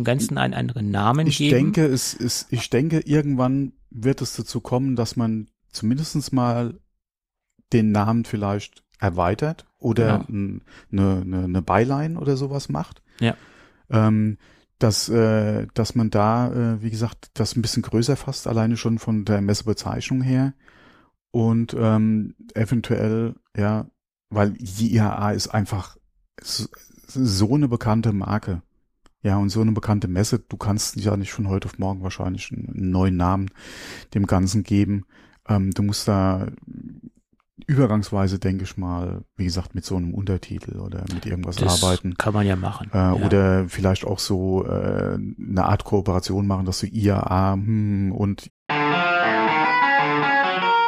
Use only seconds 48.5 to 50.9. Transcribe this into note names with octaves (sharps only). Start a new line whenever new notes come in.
D3
F3
A2
D#3
B4
C#4
D3
C#4
F#3
A#4